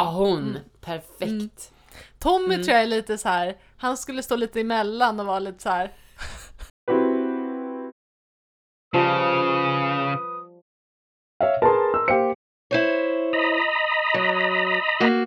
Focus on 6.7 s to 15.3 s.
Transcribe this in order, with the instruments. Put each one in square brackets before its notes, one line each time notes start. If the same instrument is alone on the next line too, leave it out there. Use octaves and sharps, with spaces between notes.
[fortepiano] C4 E4 F#4 G4 B4
[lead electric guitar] C#3 [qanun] F3 G3 D#5 [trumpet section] B4 D#6
[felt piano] C#5 E5 F5
[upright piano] G#4 B4 A5 [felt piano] A#4 C6
[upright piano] E6
[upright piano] A#3 F5 C#7 [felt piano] G4 C5
[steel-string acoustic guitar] E4 C5 C#5
[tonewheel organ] D#5 A#5 B5
[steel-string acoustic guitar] F#3
A#3 F#4